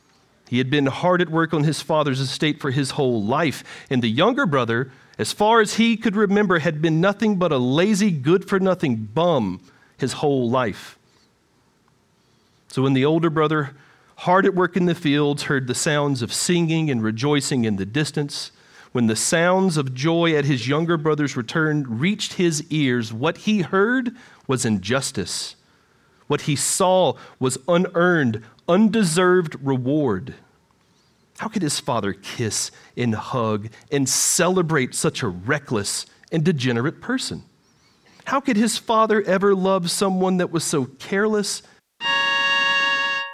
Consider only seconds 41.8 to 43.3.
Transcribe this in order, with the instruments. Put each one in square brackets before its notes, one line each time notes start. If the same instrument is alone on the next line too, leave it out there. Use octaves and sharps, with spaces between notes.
[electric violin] C#5 A#5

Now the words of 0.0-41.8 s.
He had been hard at work on his father's estate for his whole life. And the younger brother, as far as he could remember, had been nothing but a lazy, good for nothing bum his whole life. So when the older brother, hard at work in the fields, heard the sounds of singing and rejoicing in the distance, when the sounds of joy at his younger brother's return reached his ears, what he heard was injustice. What he saw was unearned, undeserved reward. How could his father kiss and hug and celebrate such a reckless and degenerate person? How could his father ever love someone that was so careless